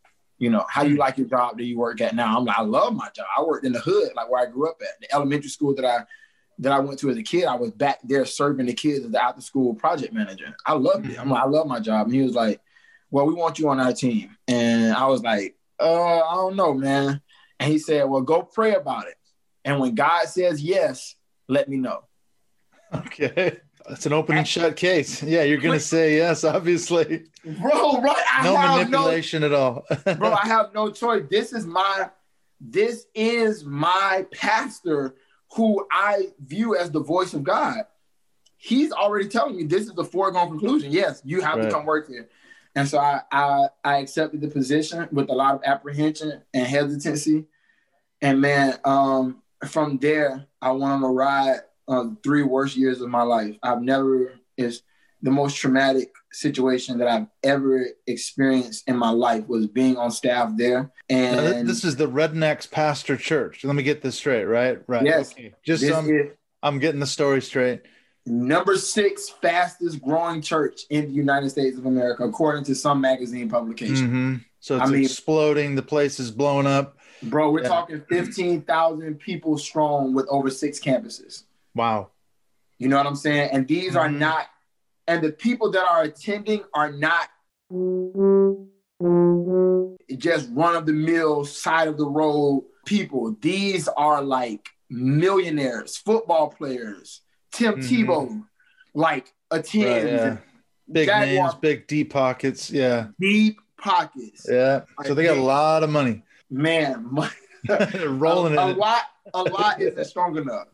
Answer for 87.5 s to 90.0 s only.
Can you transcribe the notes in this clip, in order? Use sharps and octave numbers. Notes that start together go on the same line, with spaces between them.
F#3
G3
F3
F#3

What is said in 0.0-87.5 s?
You know, how do you like your job that you work at now? I'm like, I love my job. I worked in the hood, like where I grew up at. The elementary school that I that I went to as a kid, I was back there serving the kids as the after school project manager. I loved it. I'm like, I love my job. And he was like, Well, we want you on our team. And I was like, uh, I don't know, man. And he said, Well, go pray about it. And when God says yes, let me know. Okay. That's an open and shut case. Yeah, you're gonna say yes, obviously. Bro, right? I no manipulation no, at all. bro, I have no choice. This is my this is my pastor who I view as the voice of God. He's already telling me this is the foregone conclusion. Yes, you have right. to come work here. And so I, I I accepted the position with a lot of apprehension and hesitancy. And man, um, from there I went on a ride uh, three worst years of my life. I've never is the most traumatic situation that I've ever experienced in my life was being on staff there. And this is the Rednecks Pastor Church. Let me get this straight, right? Right. Yes. Okay. Just um, I'm getting the story straight. number six fastest growing church in the United States of America, according to some magazine publication. hmm So it's I mean- exploding. The place is blowing up. Bro, we're Yeah. talking 15,000 people strong with over six campuses. Wow. You know what I'm saying? And these are Mhm. not, and the people that are attending are not